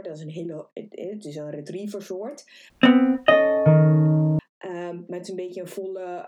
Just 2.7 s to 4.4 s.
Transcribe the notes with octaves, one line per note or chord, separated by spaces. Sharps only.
B3 C4
C#4 A4 D#5
D#3